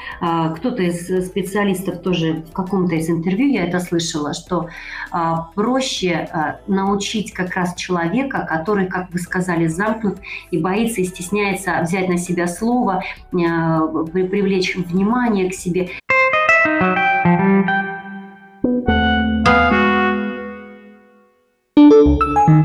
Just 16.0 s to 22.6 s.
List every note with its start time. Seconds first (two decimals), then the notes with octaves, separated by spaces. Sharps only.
16.10 C5
16.33 D#5
16.49 E5
16.65 D#4
16.81 F#3
16.96 G5
17.25 F3
17.39 G3
17.68 G5
18.64 B3
18.88 D#2 A3 C4 F#5
19.46 B3 G#4 F5
19.71 G#3 F#4
21.77 D4
21.91 A4
22.06 C#2
22.21 E6
22.36 G#5
22.48 D#3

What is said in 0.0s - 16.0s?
а, кто-то из специалистов тоже в каком-то из интервью я это слышала, что а, проще а, научить как раз человека, который, как вы сказали, замкнут и боится и стесняется взять на себя слово, привлечь внимание к себе.